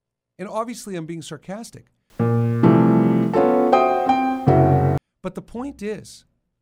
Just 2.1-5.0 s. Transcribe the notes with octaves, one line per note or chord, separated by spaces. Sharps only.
A#2
C3 E3 F3 G3 A3
B3 C#4 F4 A4
F#4 C5 E5 G5 D#6
C4 G5
F#1 C2 C#3 F#4 E5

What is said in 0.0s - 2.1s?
And obviously, I'm being sarcastic.